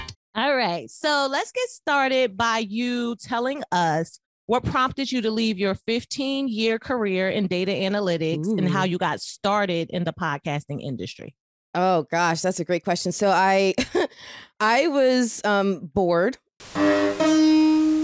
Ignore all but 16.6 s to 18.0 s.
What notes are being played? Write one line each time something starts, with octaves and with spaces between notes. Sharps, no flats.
G2
D#4